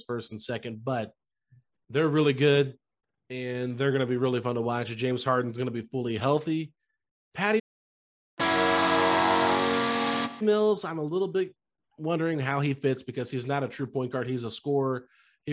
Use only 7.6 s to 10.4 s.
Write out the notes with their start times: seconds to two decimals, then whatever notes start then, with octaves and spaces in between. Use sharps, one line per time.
8.41 F#2 A#3 C#4 E4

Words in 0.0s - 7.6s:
first and second, but they're really good and they're going to be really fun to watch. James Harden's going to be fully healthy. Patty